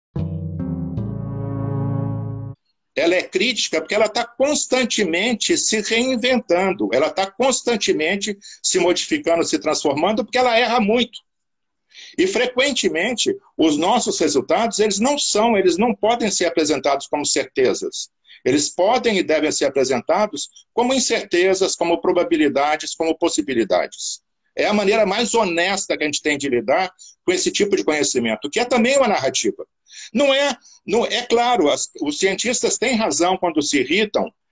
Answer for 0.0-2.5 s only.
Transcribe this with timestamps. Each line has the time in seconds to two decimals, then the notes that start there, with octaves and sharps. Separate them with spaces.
0.16 F#2 D#3 E3
0.60 E2 D#3 F#3 C4
0.97 A1 A2 C#3 G3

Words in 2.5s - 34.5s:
ela é crítica, porque ela está constantemente se reinventando, ela está constantemente se modificando, se transformando, porque ela erra muito. E frequentemente os nossos resultados eles não são, eles não podem ser apresentados como certezas. Eles podem e devem ser apresentados como incertezas, como probabilidades, como possibilidades. É a maneira mais honesta que a gente tem de lidar com esse tipo de conhecimento, que é também uma narrativa. Não é, não é claro, as, os cientistas têm razão quando se irritam